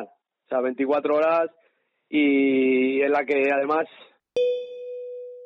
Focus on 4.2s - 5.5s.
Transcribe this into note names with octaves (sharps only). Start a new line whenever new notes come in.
B4